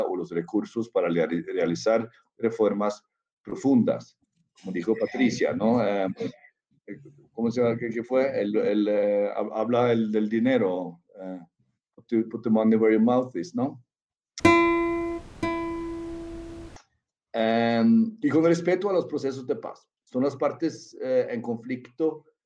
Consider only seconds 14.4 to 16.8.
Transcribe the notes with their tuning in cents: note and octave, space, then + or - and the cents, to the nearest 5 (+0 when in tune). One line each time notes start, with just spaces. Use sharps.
E4 +45
E4 +25